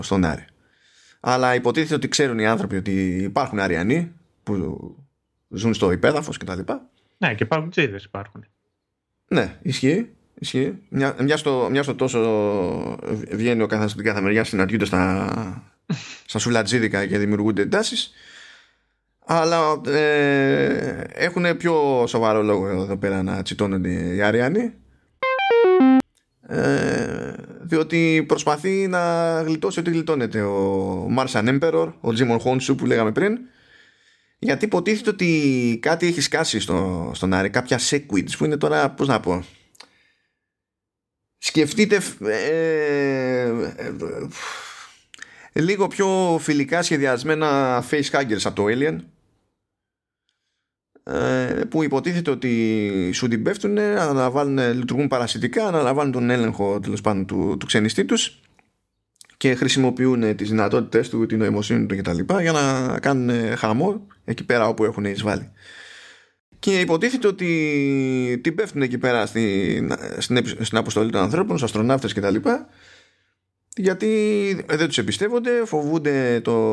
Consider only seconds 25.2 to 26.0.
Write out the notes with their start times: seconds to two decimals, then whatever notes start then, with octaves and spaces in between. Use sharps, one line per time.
25.23 C5
25.39 G5
25.51 A#4
25.64 F#4
25.80 C4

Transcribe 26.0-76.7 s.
ε, διότι προσπαθεί να γλιτώσει ό,τι γλιτώνεται ο Martian Emperor, ο Jimon Honshu που λέγαμε πριν γιατί υποτίθεται ότι κάτι έχει σκάσει στο, στον Άρη κάποια sequids που είναι τώρα πώς να πω σκεφτείτε ε, ε, λίγο πιο φιλικά σχεδιασμένα face huggers από το Alien ε, που υποτίθεται ότι σου την πέφτουν, αναλαμβάνουν, λειτουργούν παρασιτικά, αναλαμβάνουν τον έλεγχο τέλος πάντων του, του ξενιστή τους και χρησιμοποιούν τις δυνατότητες του, την νοημοσύνη του κτλ. για να κάνουν χαμό εκεί πέρα όπου έχουν εισβάλει. Και υποτίθεται ότι την πέφτουν εκεί πέρα στην, στην, στην αποστολή των ανθρώπων, στους αστροναύτες κτλ. Γιατί δεν τους εμπιστεύονται, φοβούνται το